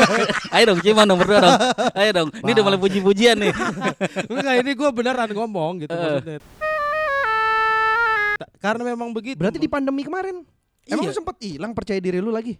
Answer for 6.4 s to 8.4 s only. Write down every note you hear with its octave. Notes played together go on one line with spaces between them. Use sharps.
D#5
D5
D#5
C#5
A4
A#4
A4
G#4